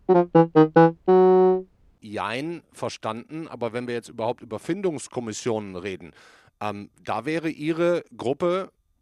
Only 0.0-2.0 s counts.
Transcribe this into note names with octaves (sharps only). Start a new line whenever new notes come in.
F#3
F3
E3
D#3
E3
F#3